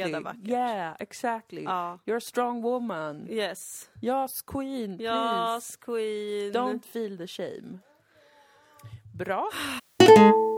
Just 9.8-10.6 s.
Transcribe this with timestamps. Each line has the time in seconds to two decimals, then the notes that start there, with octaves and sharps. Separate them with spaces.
10.00 F#4
10.08 A4
10.16 G#3